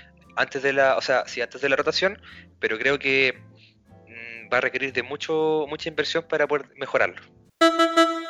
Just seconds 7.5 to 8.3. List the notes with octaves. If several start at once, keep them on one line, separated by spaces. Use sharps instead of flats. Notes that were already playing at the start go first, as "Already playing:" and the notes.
E4
E4
E4